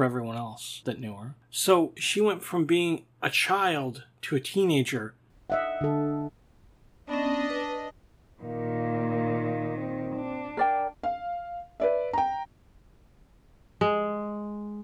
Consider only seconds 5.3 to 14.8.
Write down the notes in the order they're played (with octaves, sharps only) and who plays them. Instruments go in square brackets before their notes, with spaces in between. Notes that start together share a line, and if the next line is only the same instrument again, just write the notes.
[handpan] D#5 E5 F#5
D3 A4
[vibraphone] B3 C#4 [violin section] D4 D#5
[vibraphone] B4
[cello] A#2 D#3 [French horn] A#3
[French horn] C4
[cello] D4
[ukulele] A#4 D5 G5
[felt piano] F5
B4 D5 E5
G5 A#5
[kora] G#3